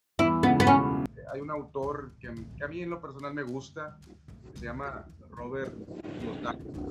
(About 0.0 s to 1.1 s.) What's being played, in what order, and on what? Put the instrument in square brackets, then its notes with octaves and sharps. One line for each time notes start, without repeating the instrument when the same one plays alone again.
[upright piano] E2 E3 [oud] E4
[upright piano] C#2 C#3 [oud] B3
[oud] B3
[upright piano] B1 B2 [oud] C#4